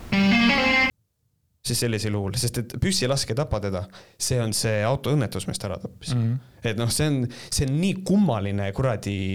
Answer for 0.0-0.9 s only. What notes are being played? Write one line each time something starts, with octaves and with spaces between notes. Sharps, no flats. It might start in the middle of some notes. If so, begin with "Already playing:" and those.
G3
A#3
C#4
C4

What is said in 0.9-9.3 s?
siis sellisel juhul, sest et püssilask ei tapa teda, see on see autoõnnetus, mis ta ära tappis mm. -hmm. et noh, see on, see on nii kummaline kuradi